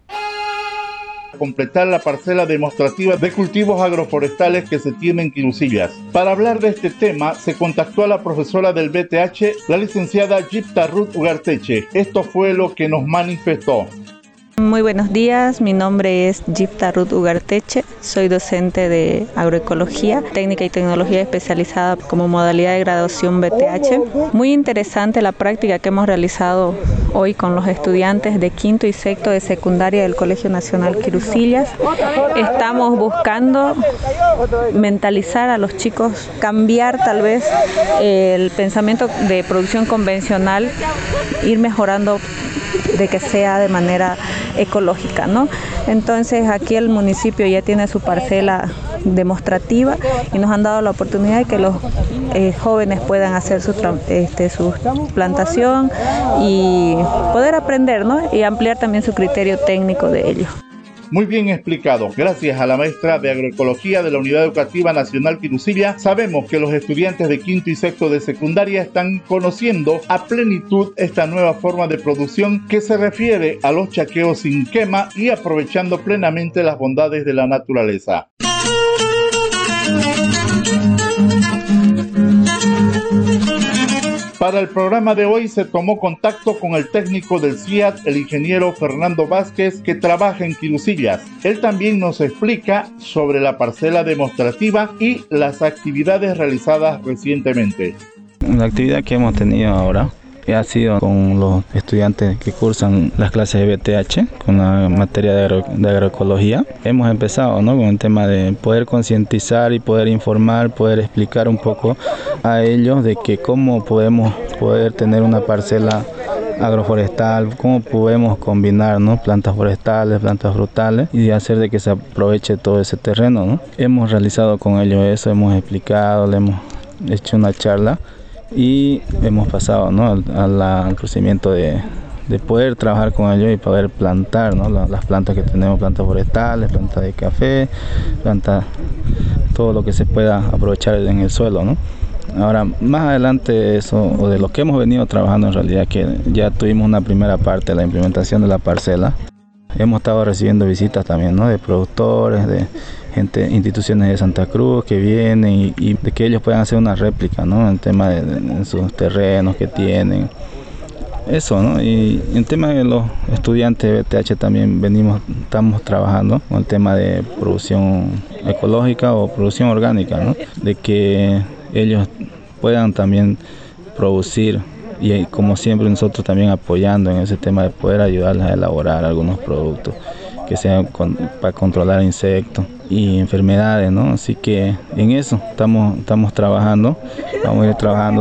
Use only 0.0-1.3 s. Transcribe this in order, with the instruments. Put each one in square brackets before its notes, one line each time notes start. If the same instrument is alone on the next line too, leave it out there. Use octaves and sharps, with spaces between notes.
[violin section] G#4 F6 [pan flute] G#5